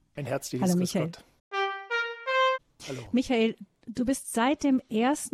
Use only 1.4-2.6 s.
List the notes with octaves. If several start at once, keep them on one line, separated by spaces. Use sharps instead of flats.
G4
A#4
C5